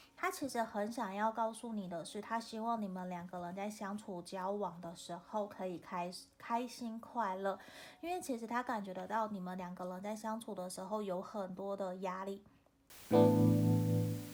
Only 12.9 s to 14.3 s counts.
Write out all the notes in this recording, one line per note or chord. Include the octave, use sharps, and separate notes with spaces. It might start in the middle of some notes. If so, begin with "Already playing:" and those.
A2 E3 B3 D4